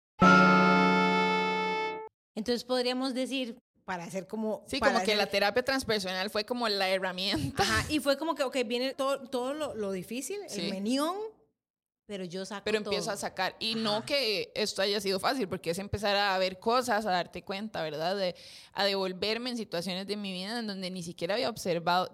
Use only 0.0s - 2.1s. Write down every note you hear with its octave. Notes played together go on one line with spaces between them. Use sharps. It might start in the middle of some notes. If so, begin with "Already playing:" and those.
F#2 D#3 F#3 F4 A4 E6 F6